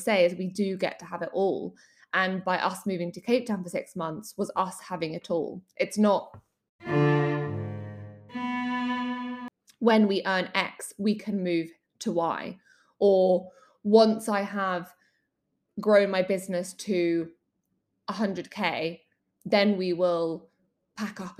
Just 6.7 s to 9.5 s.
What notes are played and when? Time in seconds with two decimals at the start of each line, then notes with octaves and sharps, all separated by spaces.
6.83 D3 F4
7.45 G#2
8.31 B3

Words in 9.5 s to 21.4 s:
when we earn x we can move to y or once i have grown my business to 100k then we will pack up